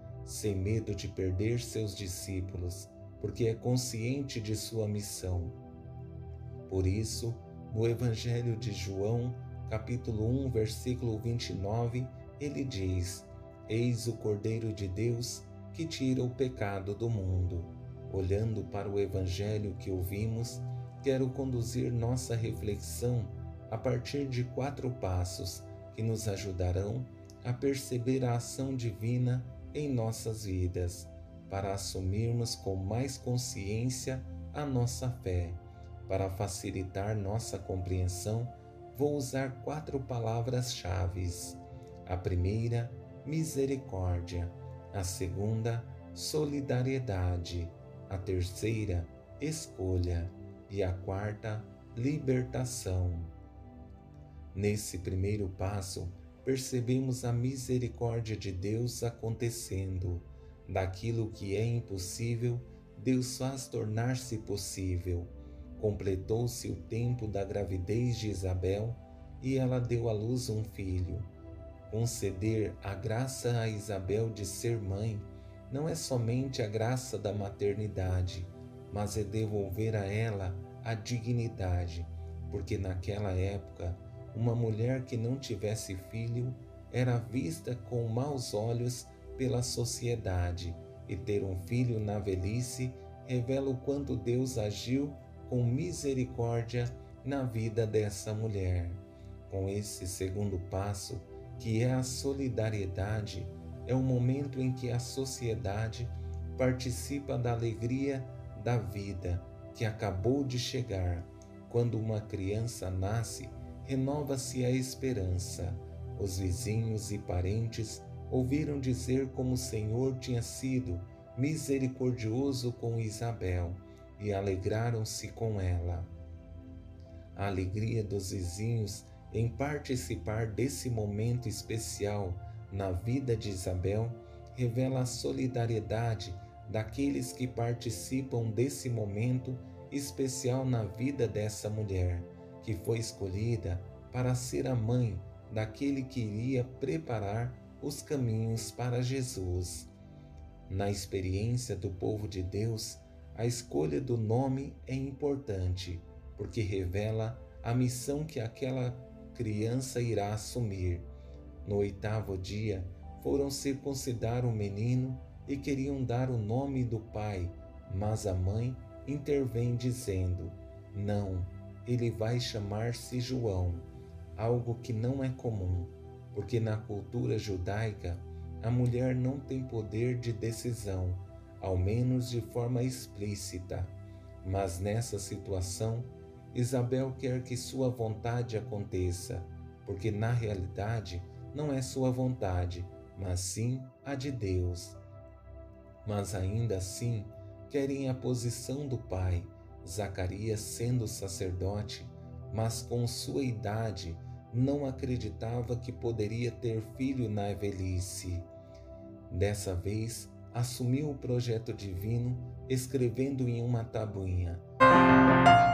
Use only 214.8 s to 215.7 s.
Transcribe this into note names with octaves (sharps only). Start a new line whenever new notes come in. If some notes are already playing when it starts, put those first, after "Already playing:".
Already playing: C2 C5
C3 F3
C2
C3 F3
A#1 F5